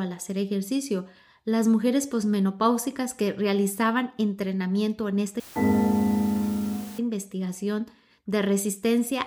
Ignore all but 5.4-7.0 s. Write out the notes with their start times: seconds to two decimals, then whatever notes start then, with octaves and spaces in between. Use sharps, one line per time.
5.56 F2 G#2 A#3 D#4 A5 B6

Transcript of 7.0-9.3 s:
investigación de resistencia